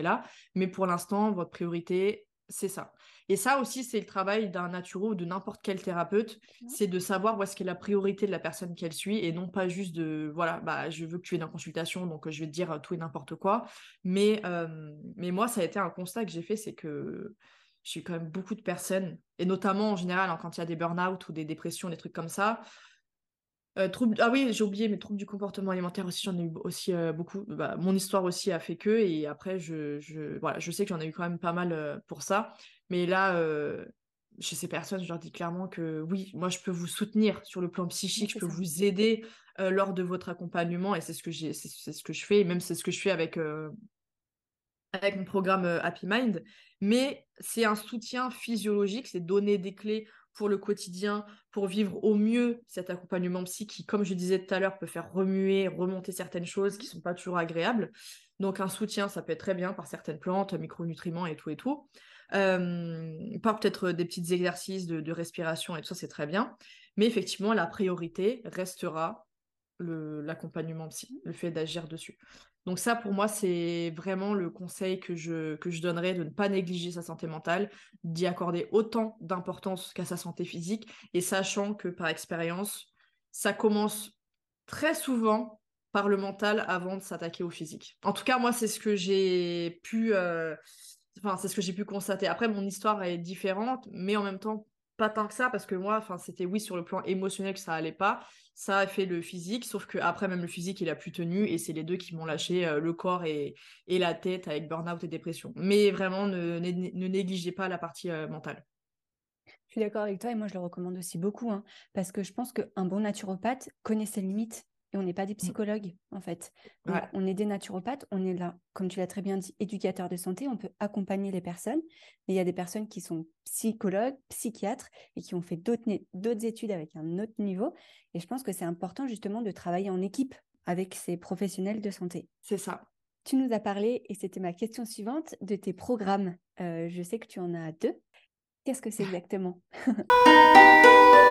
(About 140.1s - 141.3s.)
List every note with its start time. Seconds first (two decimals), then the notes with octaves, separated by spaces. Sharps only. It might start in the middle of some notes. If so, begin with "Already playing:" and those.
Already playing: B4
140.26 D#4
140.55 G4
140.84 B4
141.13 D5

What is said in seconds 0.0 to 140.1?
là. Mais pour l'instant, votre priorité, c'est ça. Et ça aussi, c'est le travail d'un naturo ou de n'importe quel thérapeute, c'est de savoir où est-ce qu'est la priorité de la personne qu'elle suit et non pas juste de, voilà, bah, je veux que tu aies une consultation, donc je vais te dire tout et n'importe quoi. Mais, euh, mais moi, ça a été un constat que j'ai fait, c'est que j'ai quand même beaucoup de personnes, et notamment en général, hein, quand il y a des burn-out ou des dépressions, des trucs comme ça, euh, ah oui, j'ai oublié, mes troubles du comportement alimentaire aussi, j'en ai eu aussi euh, beaucoup. Bah, mon histoire aussi a fait que, et après, je, je, voilà, je sais que j'en ai eu quand même pas mal euh, pour ça. Mais là, chez ces personnes, je leur dis clairement que oui, moi, je peux vous soutenir sur le plan psychique, je peux vous aider lors de votre accompagnement, et c'est ce que j'ai, c'est, ce que je fais, et même c'est ce que je fais avec avec mon programme Happy Mind, mais c'est un soutien physiologique, c'est donner des clés pour le quotidien, pour vivre au mieux cet accompagnement psy qui, comme je disais tout à l'heure, peut faire remuer, remonter certaines choses qui sont pas toujours agréables. Donc un soutien, ça peut être très bien par certaines plantes, micronutriments et tout et tout. Euh, par peut-être des petits exercices de, de respiration et tout ça, c'est très bien. Mais effectivement, la priorité restera l'accompagnement psy, le fait d'agir dessus. Donc ça, pour moi, c'est vraiment le conseil que je, donnerais de ne pas négliger sa santé mentale, d'y accorder autant d'importance qu'à sa santé physique, et sachant que par expérience, ça commence très souvent par le mental avant de s'attaquer au physique. En tout cas, moi, c'est ce que j'ai pu... Euh, enfin, c'est ce que j'ai pu constater. Après, mon histoire est différente, mais en même temps, pas tant que ça parce que moi c'était oui sur le plan émotionnel que ça allait pas. Ça a fait le physique sauf que après même le physique il a plus tenu et c'est les deux qui m'ont lâché euh, le corps et, la tête avec burn-out et dépression. Mais vraiment ne, ne, négligez pas la partie euh, mentale. Je suis d'accord avec toi et moi je le recommande aussi beaucoup hein, parce que je pense qu'un bon naturopathe connaît ses limites et on n'est pas des mmh. psychologues, en fait. On est des naturopathes, on est là, comme tu l'as très bien dit, éducateurs de santé, on peut accompagner les personnes. Mais il y a des personnes qui sont psychologues, psychiatres et qui ont fait d'autres études avec un autre niveau. Et je pense que c'est important justement de travailler en équipe avec ces professionnels de santé. C'est ça. Tu nous as parlé, et c'était ma question suivante, de tes programmes. Euh, je sais que tu en as deux. Qu'est-ce que c'est exactement?